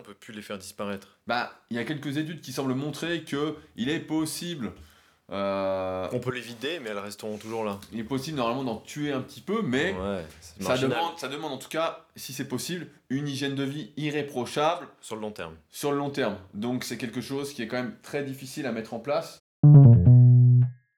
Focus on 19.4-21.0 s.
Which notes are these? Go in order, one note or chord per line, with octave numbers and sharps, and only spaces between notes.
D3
C#3
A#2
F2
B2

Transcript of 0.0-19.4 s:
peut plus les faire disparaître. Bah, il y a quelques études qui semblent montrer que il est possible, euh, On peut les vider, mais elles resteront toujours là. il est possible normalement d'en tuer un petit peu, mais ouais, ça demande, ça demande en tout cas, si c'est possible, une hygiène de vie irréprochable sur le long terme. sur le long terme. Donc, c'est quelque chose qui est quand même très difficile à mettre en place.